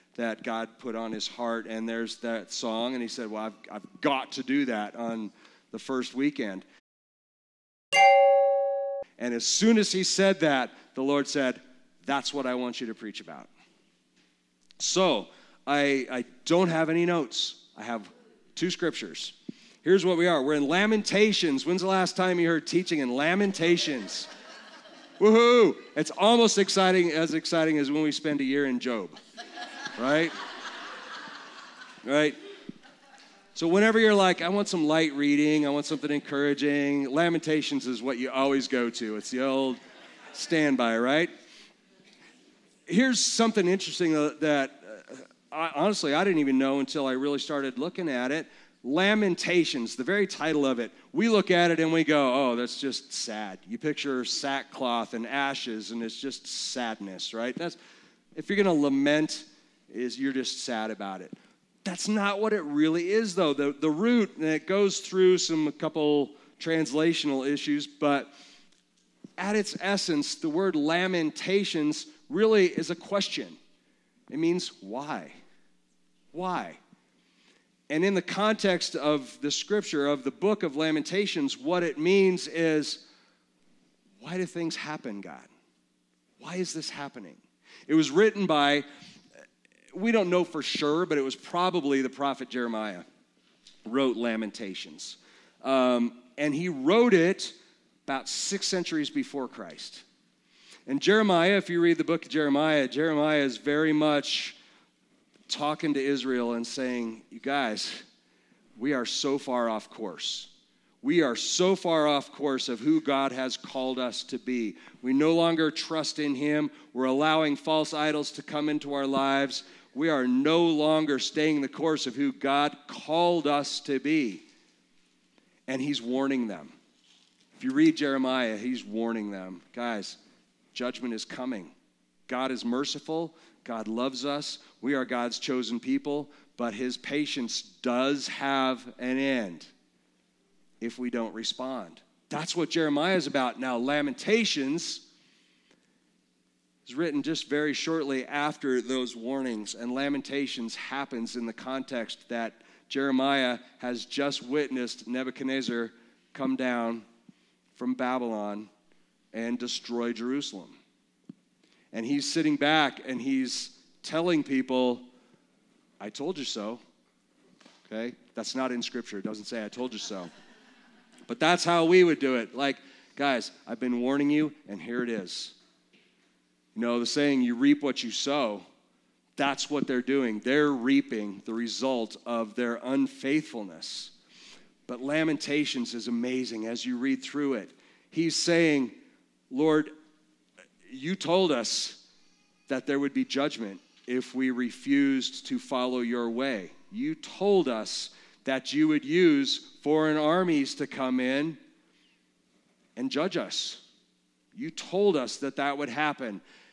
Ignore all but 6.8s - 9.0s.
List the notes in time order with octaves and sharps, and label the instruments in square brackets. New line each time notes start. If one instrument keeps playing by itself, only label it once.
[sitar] C#5 [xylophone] G5 C7 F7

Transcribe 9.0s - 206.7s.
And as soon as he said that, the Lord said, That's what I want you to preach about. So I, I don't have any notes, I have two scriptures. Here's what we are. We're in Lamentations. When's the last time you heard teaching in Lamentations? Woohoo! It's almost exciting as exciting as when we spend a year in Job. Right? Right? So whenever you're like, I want some light reading, I want something encouraging, Lamentations is what you always go to. It's the old standby, right? Here's something interesting that uh, I, honestly I didn't even know until I really started looking at it. Lamentations, the very title of it, we look at it and we go, oh, that's just sad. You picture sackcloth and ashes, and it's just sadness, right? That's if you're going to lament, is you're just sad about it. That's not what it really is, though. The, the root, it goes through some couple translational issues, but at its essence, the word lamentations really is a question. It means why? Why? And in the context of the scripture, of the book of Lamentations, what it means is why do things happen, God? Why is this happening? It was written by, we don't know for sure, but it was probably the prophet Jeremiah wrote Lamentations. Um, and he wrote it about six centuries before Christ. And Jeremiah, if you read the book of Jeremiah, Jeremiah is very much talking to Israel and saying, You guys, we are so far off course. We are so far off course of who God has called us to be. We no longer trust in Him. We're allowing false idols to come into our lives. We are no longer staying the course of who God called us to be. And He's warning them. If you read Jeremiah, He's warning them guys, judgment is coming. God is merciful, God loves us. We are God's chosen people, but his patience does have an end if we don't respond. That's what Jeremiah is about. Now, Lamentations is written just very shortly after those warnings, and Lamentations happens in the context that Jeremiah has just witnessed Nebuchadnezzar come down from Babylon and destroy Jerusalem. And he's sitting back and he's telling people, I told you so. Okay? That's not in scripture. It doesn't say, I told you so. But that's how we would do it. Like, guys, I've been warning you, and here it is. You know, the saying, you reap what you sow. That's what they're doing. They're reaping the result of their unfaithfulness. But Lamentations is amazing as you read through it. He's saying, Lord, you told us that there would be judgment if we refused to follow your way. You told us that you would use foreign armies to come in and judge us. You told us that that would happen.